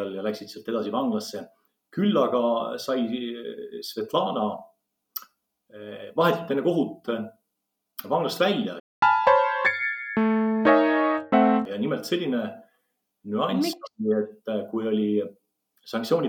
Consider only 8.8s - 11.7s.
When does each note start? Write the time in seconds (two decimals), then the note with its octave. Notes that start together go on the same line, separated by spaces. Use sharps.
9.02 G#5 A5 B5 F6
9.27 C5 C#5 A5 B5
9.65 G#6 A6 C7 C#7
10.17 A3
10.65 D#4 A#4 C#5 D#5 E5 G#5
11.32 A3 C4 E5 F#5